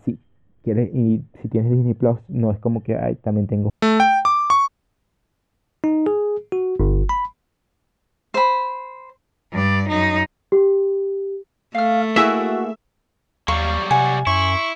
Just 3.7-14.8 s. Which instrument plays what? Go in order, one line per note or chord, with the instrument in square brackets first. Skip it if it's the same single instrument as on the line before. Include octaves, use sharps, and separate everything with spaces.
[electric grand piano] A3
G5
D6
C#6
[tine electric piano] D#4
G#4
F#4
G1
B5
[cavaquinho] C5 B5
[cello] G2 D5
F#2 D#4
[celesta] G4
[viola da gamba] A3 [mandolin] F5 F6
[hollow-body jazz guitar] A#3 E4 G#4 [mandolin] F#4 [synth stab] E5
[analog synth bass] D#2 [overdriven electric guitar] F#3 G3 [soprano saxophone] F5 [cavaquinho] C#6
[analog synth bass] C3 [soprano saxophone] F#5 [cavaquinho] G#5
[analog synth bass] F#2 [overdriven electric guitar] E4 [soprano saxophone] C#6